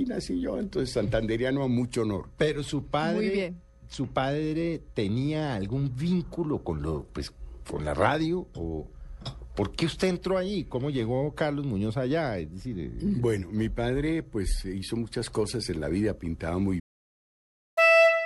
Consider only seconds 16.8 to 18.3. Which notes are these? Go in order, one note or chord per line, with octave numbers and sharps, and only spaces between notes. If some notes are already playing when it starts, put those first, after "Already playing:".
E5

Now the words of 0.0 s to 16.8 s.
nací yo, entonces santanderiano a mucho honor. Pero su padre, Muy bien. Su padre tenía algún vínculo con lo, pues, con la radio o ¿por qué usted entró ahí? ¿Cómo llegó Carlos Muñoz allá? Es decir, eh, Bueno, mi padre pues hizo muchas cosas en la vida, pintaba muy